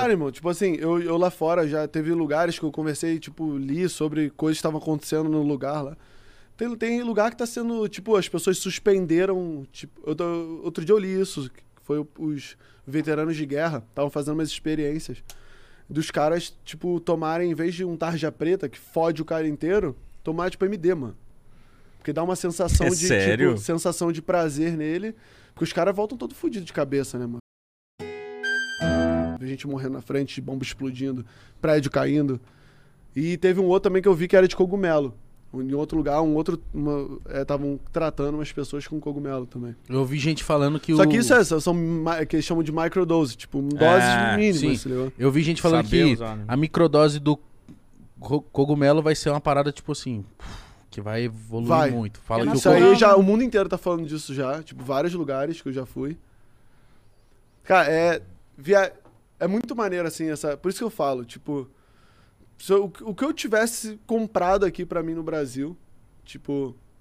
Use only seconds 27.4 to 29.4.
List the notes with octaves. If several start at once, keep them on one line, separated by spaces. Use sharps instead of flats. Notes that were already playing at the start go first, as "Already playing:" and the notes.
B3 G#4
G6
E2 E3 A3 B3 C4 E5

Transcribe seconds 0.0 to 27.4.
Claro, irmão. Tipo assim, eu, eu lá fora já teve lugares que eu conversei, tipo, li sobre coisas que estavam acontecendo no lugar lá. Tem, tem lugar que tá sendo, tipo, as pessoas suspenderam. Tipo, eu outro dia eu li isso, foi os veteranos de guerra estavam fazendo umas experiências dos caras, tipo, tomarem, em vez de um tarja preta que fode o cara inteiro, tomar, tipo, MD, mano. Porque dá uma sensação É de, sério? tipo, sensação de prazer nele. Porque os caras voltam todo fodido de cabeça, né, mano?